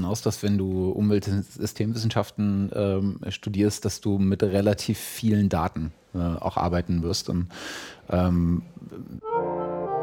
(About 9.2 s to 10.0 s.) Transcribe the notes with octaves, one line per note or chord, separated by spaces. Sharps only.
A4
F2 D3 F3 A#4
A4
C3 D#3 G4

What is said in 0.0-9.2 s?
aus, dass wenn du Umweltsystemwissenschaften ähm, studierst, dass du mit relativ vielen Daten äh, auch arbeiten wirst. Und, ähm,